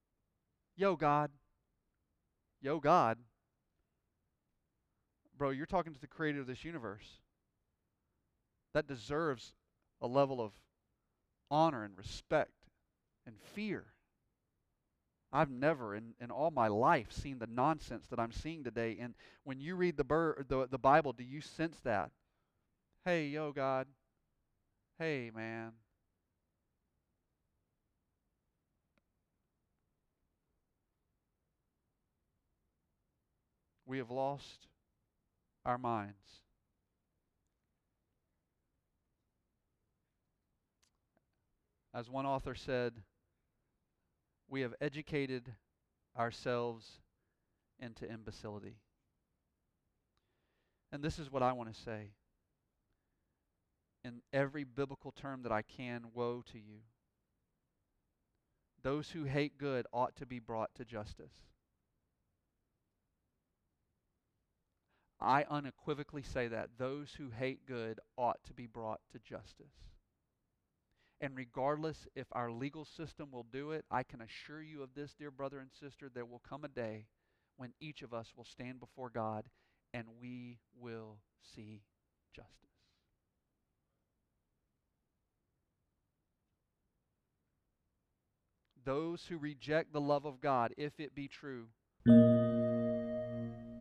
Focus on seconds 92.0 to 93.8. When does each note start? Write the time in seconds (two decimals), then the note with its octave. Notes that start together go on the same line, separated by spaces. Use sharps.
92.06 A#2 A#3 D#5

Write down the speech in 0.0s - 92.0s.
Yo, God. Yo, God. Bro, you're talking to the creator of this universe. That deserves a level of honor and respect and fear. I've never in, in all my life seen the nonsense that I'm seeing today. And when you read the, the, the Bible, do you sense that? Hey, yo, God. Hey, man. We have lost our minds. As one author said, we have educated ourselves into imbecility. And this is what I want to say in every biblical term that I can woe to you. Those who hate good ought to be brought to justice. I unequivocally say that. Those who hate good ought to be brought to justice. And regardless if our legal system will do it, I can assure you of this, dear brother and sister, there will come a day when each of us will stand before God and we will see justice. those who reject the love of God, if it be true,